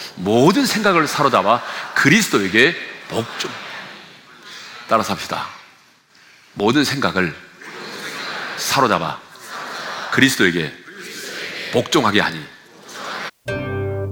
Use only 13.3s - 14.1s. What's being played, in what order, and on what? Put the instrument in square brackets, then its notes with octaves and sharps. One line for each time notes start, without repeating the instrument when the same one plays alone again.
[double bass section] G1 G2 C3 [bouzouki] G3